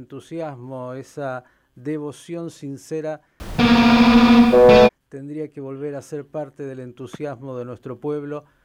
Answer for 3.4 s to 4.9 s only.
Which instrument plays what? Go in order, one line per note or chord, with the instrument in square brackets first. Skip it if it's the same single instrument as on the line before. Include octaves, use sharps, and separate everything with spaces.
[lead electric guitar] A#3 B3
[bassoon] B2
[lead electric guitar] A3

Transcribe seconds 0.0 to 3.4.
entusiasmo, esa devoción sincera